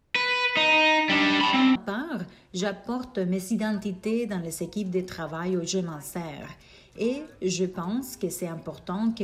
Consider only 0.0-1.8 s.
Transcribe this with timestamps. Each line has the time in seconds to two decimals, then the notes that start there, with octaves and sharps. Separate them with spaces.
0.16 B4
0.57 D#4
1.09 G3 D4
1.41 A5 B5
1.54 C4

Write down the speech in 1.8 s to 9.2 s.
part, j'apporte mes identités dans les équipes de travail où je m'en sers. Et je pense que c'est important que